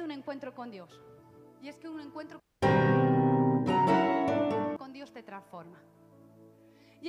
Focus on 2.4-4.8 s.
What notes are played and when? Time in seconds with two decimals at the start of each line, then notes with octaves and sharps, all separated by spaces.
2.62 B2 D#3 G3 C4 A#4 G5
3.66 C#3 F#3 F#5 A#5
3.87 C#4 E4 A#4 E5 F#5
4.28 D4
4.50 A3